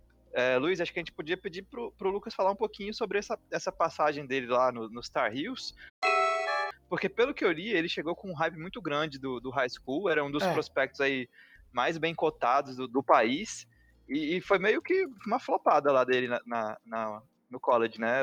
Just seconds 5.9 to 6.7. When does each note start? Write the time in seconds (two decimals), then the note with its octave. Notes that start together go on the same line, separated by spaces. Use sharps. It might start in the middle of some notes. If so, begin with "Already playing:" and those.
6.03 G4 G#4 E5 F#5 C#6 E6
6.47 D5 G#5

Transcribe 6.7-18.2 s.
porque pelo que eu li, ele chegou com um hype muito grande do, do high school, era um dos é. prospectos aí mais bem cotados do, do país, e, e, foi meio que uma flopada lá dele na, na, na, no college, né,